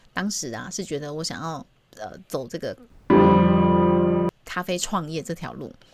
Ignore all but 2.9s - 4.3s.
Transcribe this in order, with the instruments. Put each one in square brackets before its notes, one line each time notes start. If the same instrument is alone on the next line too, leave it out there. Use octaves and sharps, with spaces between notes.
[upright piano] F2 D3 F3 G3